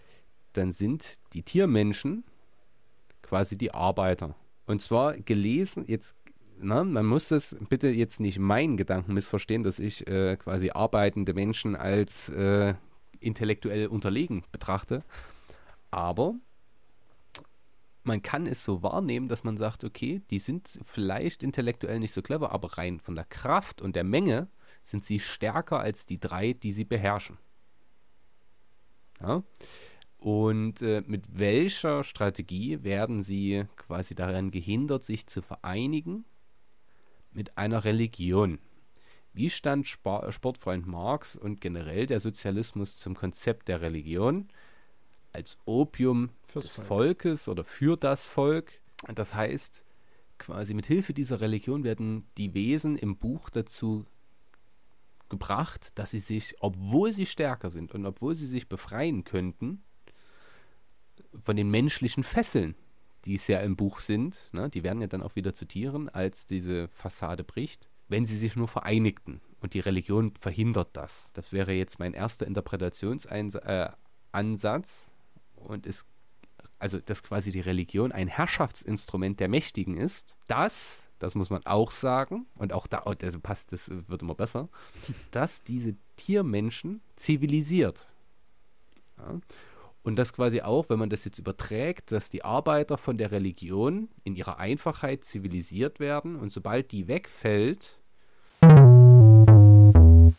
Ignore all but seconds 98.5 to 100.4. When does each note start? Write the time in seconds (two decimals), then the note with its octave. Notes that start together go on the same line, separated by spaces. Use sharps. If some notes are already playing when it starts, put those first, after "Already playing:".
98.63 E3
98.69 D#3
98.77 C#3
98.84 B2
99.21 A2
99.48 A2
99.57 G#2
99.95 E2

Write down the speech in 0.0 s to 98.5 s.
dann sind die Tiermenschen quasi die Arbeiter. Und zwar gelesen, jetzt, na, man muss das bitte jetzt nicht meinen Gedanken missverstehen, dass ich äh, quasi arbeitende Menschen als äh, intellektuell unterlegen betrachte. Aber man kann es so wahrnehmen, dass man sagt, okay, die sind vielleicht intellektuell nicht so clever, aber rein von der Kraft und der Menge sind sie stärker als die drei, die sie beherrschen. Ja? Und äh, mit welcher Strategie werden sie quasi daran gehindert, sich zu vereinigen? Mit einer Religion. Wie stand Spar Sportfreund Marx und generell der Sozialismus zum Konzept der Religion? Als Opium Fürs des Volk. Volkes oder für das Volk. Das heißt, quasi mit Hilfe dieser Religion werden die Wesen im Buch dazu gebracht, dass sie sich, obwohl sie stärker sind und obwohl sie sich befreien könnten, von den menschlichen Fesseln, die es ja im Buch sind, ne, die werden ja dann auch wieder zu Tieren, als diese Fassade bricht, wenn sie sich nur vereinigten. Und die Religion verhindert das. Das wäre jetzt mein erster Interpretationsansatz. Äh, und es also dass quasi die Religion ein Herrschaftsinstrument der Mächtigen ist, das, das muss man auch sagen, und auch da, also passt, das wird immer besser, dass diese Tiermenschen zivilisiert. Ja. Und das quasi auch, wenn man das jetzt überträgt, dass die Arbeiter von der Religion in ihrer Einfachheit zivilisiert werden und sobald die wegfällt,